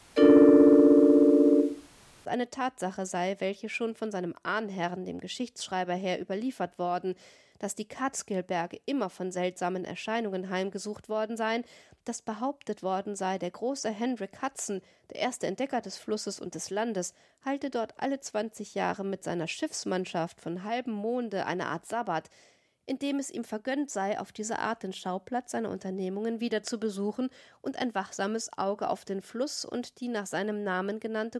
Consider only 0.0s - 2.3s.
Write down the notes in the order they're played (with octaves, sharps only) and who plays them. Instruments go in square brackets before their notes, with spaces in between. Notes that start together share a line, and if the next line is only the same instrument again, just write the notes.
[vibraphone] C#4 D4 F4 A4 A#4 D5